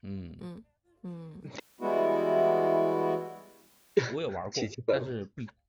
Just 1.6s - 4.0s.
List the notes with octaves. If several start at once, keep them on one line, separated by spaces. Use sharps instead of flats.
E3 G3 G#3 B3 E4 F#4